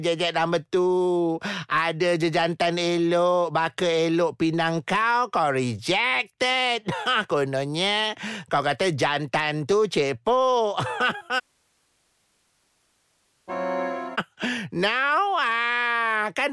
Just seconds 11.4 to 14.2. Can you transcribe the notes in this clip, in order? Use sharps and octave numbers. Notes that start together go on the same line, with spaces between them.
F#3 C4 E4 F4 C#5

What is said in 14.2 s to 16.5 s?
Now, ah, kan